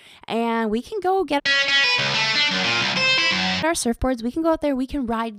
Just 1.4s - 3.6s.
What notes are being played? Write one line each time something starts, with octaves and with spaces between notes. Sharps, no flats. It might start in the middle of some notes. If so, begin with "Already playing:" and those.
C#4
C#4
B4
C#2
A3
D4
F#2
A#2
C2
C5
E4
F#2